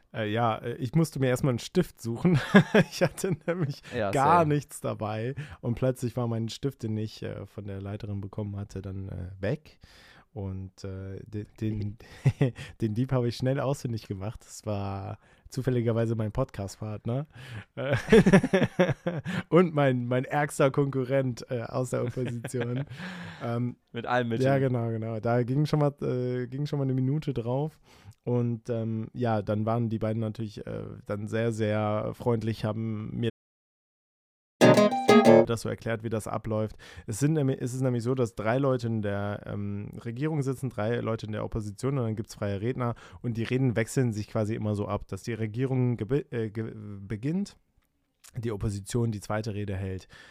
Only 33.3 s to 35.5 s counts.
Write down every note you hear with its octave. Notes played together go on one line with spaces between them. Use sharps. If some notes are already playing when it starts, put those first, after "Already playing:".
B2 D3 D#3 F#3 G#3
E2 G#3
G5
A3 A#3 G#4 G5
D#2 A#2 A4